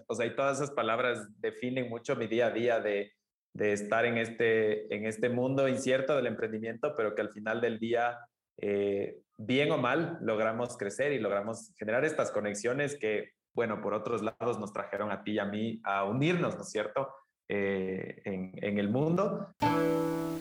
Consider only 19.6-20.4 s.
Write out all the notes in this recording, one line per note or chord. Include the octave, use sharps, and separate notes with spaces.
E3 C#4 D4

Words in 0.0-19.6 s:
O sea, y todas esas palabras definen mucho mi día a día de, de estar en este, en este mundo incierto del emprendimiento, pero que al final del día, bien o mal, logramos crecer y logramos generar estas conexiones que, bueno, por otros lados nos trajeron a ti y a mí a unirnos, ¿no es cierto? Eh, en, en, el mundo.